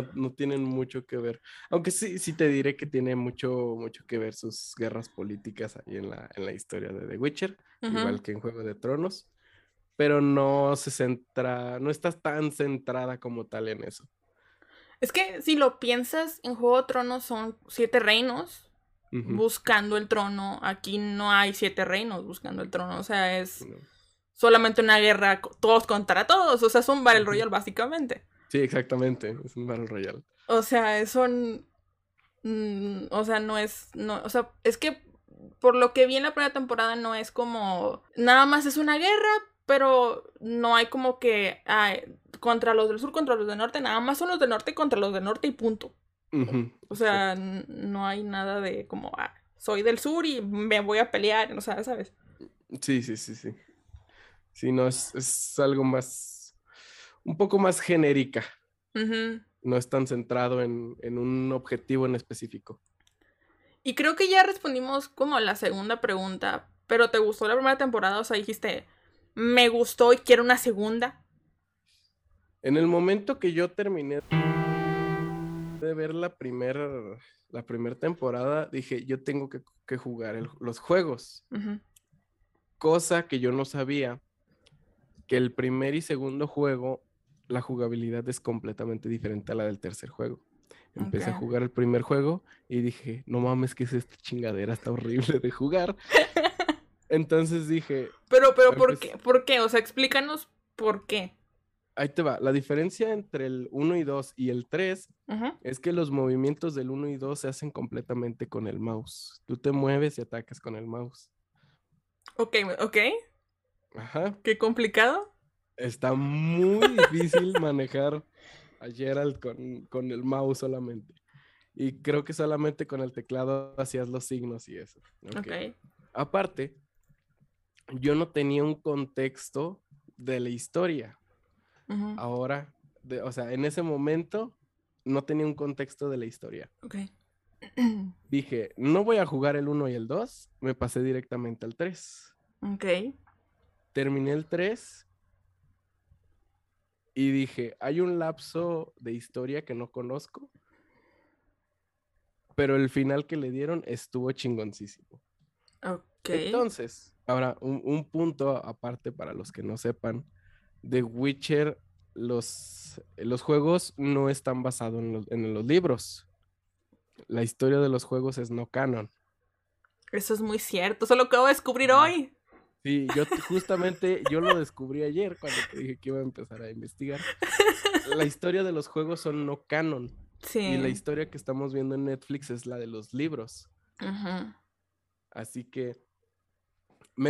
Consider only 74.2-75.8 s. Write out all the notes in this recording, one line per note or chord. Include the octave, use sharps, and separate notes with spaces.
D#3 E3 G4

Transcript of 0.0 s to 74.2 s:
no, no tienen mucho que ver. Aunque sí, sí te diré que tiene mucho, mucho que ver sus guerras políticas ahí en la, en la historia de The Witcher, igual que en Juego de Tronos. Pero no se centra, no estás tan centrada como tal en eso. Es que si lo piensas, en Juego de Tronos son siete reinos Buscando el trono. Aquí no hay siete reinos buscando el trono. O sea, es No. solamente una guerra todos contra todos. O sea, es un Battle. Royale básicamente. Sí, exactamente. Es un Battle Royale. O sea, son. mm, o sea, no es. No, o sea, es que por lo que vi en la primera temporada no es como. Nada más es una guerra, pero no hay como que. ay, contra los del sur, contra los del norte. Nada más son los del norte contra los del norte y punto. O sea, no hay nada de como. ah, soy del sur y me voy a pelear. O sea, ¿sabes? Sí, sí, sí, sí. Sí, no, es, es algo más, un poco más genérica. No es tan centrado en, en un objetivo en específico. Y creo que ya respondimos como a la segunda pregunta. Pero ¿te gustó la primera temporada? O sea, dijiste. Me gustó y quiero una segunda. En el momento que yo terminé